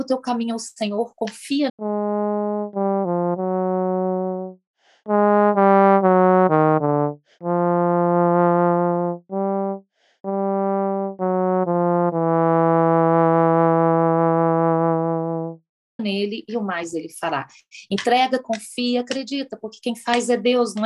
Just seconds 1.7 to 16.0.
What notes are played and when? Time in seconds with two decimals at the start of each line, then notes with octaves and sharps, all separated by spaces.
1.81 G#3
2.74 G3
3.05 F3
3.37 F#3
5.08 G#3
5.55 G3
6.03 F#3
6.49 D#3
6.80 D3
7.43 F3
9.31 G3
10.25 G3
11.19 F#3
11.66 F3
12.12 E3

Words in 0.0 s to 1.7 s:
o teu caminho ao Senhor, confia